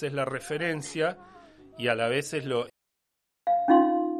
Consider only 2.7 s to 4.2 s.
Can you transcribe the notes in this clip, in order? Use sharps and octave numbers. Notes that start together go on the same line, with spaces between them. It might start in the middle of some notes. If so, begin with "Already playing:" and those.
F5
C#4 D#4 F4 F5 C6